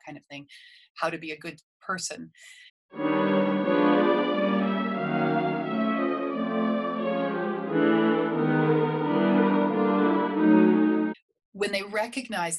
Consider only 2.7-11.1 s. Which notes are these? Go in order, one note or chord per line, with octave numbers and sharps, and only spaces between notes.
D#3 G3 B3 D4 C#5
F3 G#3 B3 D4 C#5
D5
G3 A#3 C#4
E5
D#3 F#3 A#3 C#4 F5
F3 A3 C#4 E5
D#5
F3 A3 C4 D5
F3 G#3 C#4 C#5
G4
E3 A3 D4 G#4
A4
D#3 G#3 B3 A#4
E3 G3 B3 D4
A#4
D3 G3 A#3 D4 F4
E4
F#3 A3 C#4 D#4
D#4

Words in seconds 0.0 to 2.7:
kind of thing, how to be a good person.